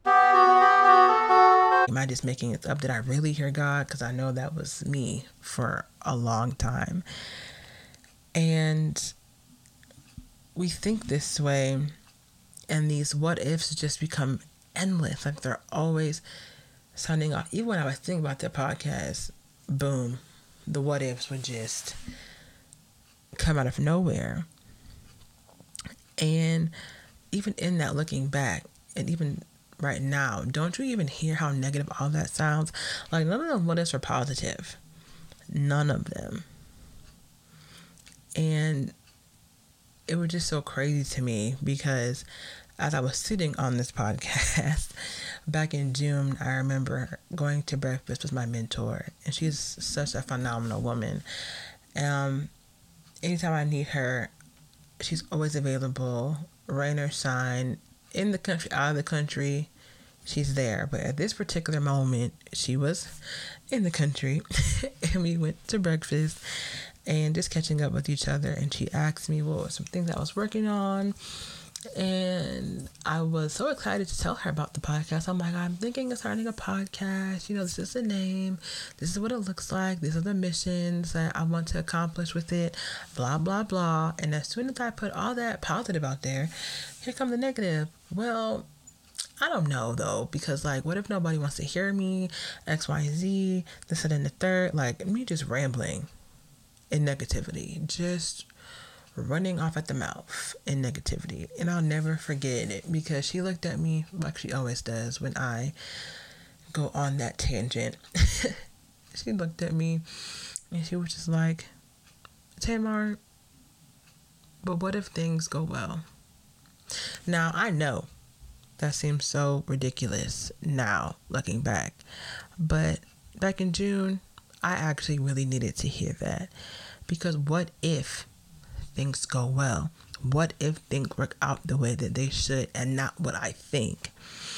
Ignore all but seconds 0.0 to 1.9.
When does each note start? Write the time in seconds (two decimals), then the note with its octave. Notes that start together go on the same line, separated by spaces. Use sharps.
0.06 B3 G4
0.34 F#4
0.47 B3
0.61 G4
0.84 G4
0.88 F#4
1.08 A4
1.29 F#4 A4
1.50 A4
1.71 F#4 C5